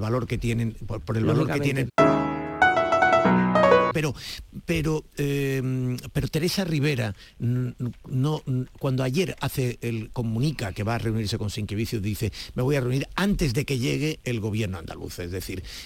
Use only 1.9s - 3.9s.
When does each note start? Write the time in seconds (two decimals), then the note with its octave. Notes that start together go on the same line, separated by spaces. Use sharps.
1.98 D#2 C#3 G#3 E5
2.62 F#5
2.77 E5
2.92 E5
3.02 F#5
3.13 E5
3.25 B1 B2 F#3
3.55 D#5
3.63 C#5
3.71 B4